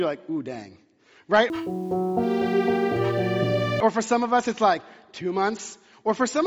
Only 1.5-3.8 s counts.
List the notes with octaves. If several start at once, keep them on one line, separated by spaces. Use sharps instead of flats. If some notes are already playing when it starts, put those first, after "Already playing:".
Already playing: E4
F#3
F#3
A#3 G4
F#3
A#3
A#2 D5
F#3
A#1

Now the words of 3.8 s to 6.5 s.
Or for some of us, it's like two months. Or for some